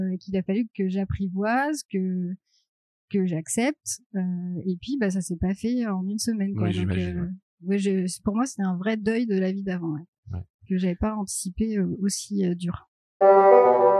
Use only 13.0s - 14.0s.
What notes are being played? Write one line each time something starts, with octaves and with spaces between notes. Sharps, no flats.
G3
G3
B3
B2
G3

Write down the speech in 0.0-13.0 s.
qu'il a fallu que j'apprivoise, que que j'accepte. et puis bah ça s'est pas fait en une semaine. Quoi. Donc, ouais, je, pour moi c'était un vrai deuil de la vie d'avant. Ouais que j'avais pas anticipé euh, aussi euh, dur.